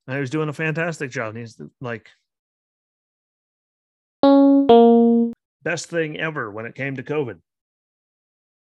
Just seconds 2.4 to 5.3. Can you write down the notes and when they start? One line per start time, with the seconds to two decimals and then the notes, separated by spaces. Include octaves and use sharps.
4.23 C#4
4.69 A#3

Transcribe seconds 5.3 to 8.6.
best thing ever when it came to COVID.